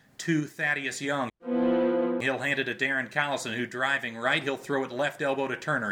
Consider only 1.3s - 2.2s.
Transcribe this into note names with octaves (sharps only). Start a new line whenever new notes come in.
F3 B3 E4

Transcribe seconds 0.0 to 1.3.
to Thaddeus Young.